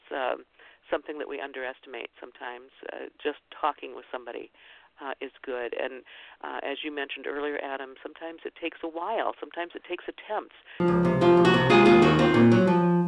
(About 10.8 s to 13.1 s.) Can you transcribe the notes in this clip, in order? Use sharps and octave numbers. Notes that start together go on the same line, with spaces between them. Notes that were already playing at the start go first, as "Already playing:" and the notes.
Already playing: F3
C#2
C3
F3 F4
C2
F#4
C3
G#3 F4 G#4
D#2 F4 G#4
D#3 F#4
C4 F4
A#2
F#3
F3